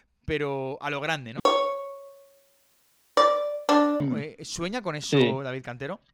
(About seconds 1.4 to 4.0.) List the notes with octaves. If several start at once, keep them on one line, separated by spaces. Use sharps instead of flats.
C#5
D5
D4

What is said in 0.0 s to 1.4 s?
pero a lo grande, ¿no?